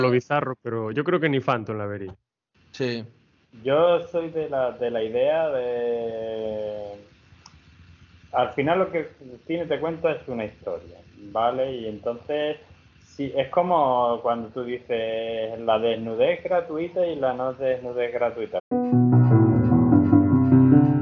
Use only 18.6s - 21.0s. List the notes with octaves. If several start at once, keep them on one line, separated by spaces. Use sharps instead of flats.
B3
B2
B1
A2
E1
E2
G2
G2
C3
C3
D3